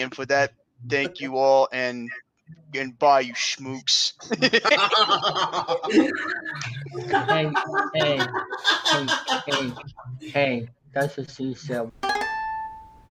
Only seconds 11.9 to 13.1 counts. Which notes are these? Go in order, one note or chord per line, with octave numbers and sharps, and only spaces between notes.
G4
G#5
G#4
A5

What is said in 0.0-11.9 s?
And for that, thank you all. And and bye, you schmooks. Hey, hey, hey, hey, hey. That's what she said.